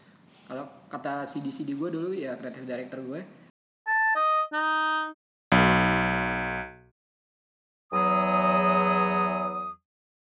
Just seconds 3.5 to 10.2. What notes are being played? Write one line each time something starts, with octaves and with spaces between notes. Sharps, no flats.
A5
D#5
D#4
B1
E2 F#3 D#6